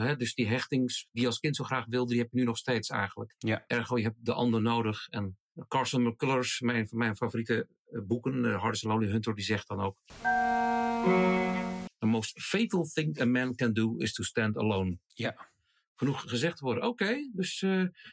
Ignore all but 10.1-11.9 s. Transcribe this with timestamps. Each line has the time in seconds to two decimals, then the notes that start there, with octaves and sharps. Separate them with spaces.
10.25 A#3 F#5 A#5 G6
11.04 F#3 F#4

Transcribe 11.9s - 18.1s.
the most fatal thing a man can do is to stand alone. Ja genoeg gezegd worden. Oké, dus uh,